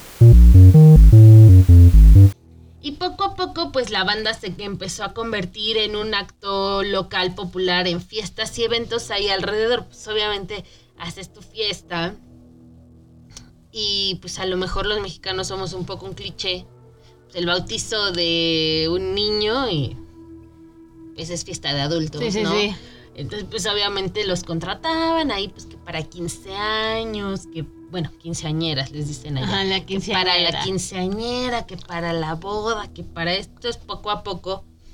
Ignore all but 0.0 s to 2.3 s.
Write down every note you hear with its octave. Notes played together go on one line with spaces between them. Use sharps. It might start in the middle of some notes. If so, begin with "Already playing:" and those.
A#2
A#1
F#2
D#3
G#1
A2
F#2
F2
G#1
G2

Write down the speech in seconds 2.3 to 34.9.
Y poco a poco, pues la banda se empezó a convertir en un acto local popular en fiestas y eventos ahí alrededor. Pues obviamente haces tu fiesta. Y pues a lo mejor los mexicanos somos un poco un cliché. Pues, el bautizo de un niño y pues es fiesta de adultos, Sí, sí, ¿no? sí. Entonces, pues obviamente los contrataban ahí, pues que para 15 años, que, bueno, quinceañeras les dicen allá. Ajá, la Que para la quinceañera. quinceañera, que para la boda, que para esto es poco a poco.